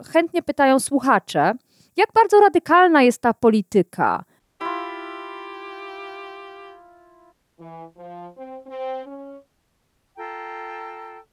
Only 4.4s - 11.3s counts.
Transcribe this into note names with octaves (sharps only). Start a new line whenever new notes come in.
E4 F4 G4
E3
F3
C4
C4
C#4
F4 A4 G5 A#5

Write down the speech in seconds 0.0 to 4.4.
chętnie pytają słuchacze, jak bardzo radykalna jest ta polityka?